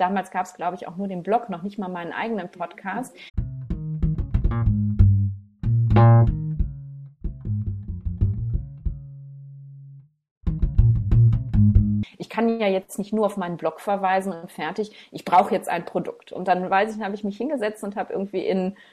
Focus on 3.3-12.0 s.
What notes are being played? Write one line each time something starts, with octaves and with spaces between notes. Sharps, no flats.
C3
D#3
D#3
C#3
C3
C3
A#2
G#2
G2
A#2
G#2
A#2
D#3
C#3
C3
G#2
G2
F2
F2
G2
A#2
C#3
C#3
D#3
C#3
A#2
G2
A#2
C3
G#2
G#2